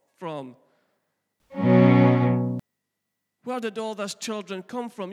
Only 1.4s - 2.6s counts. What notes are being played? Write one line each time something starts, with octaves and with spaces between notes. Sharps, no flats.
B2 F#3 C#4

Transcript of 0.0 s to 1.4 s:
from?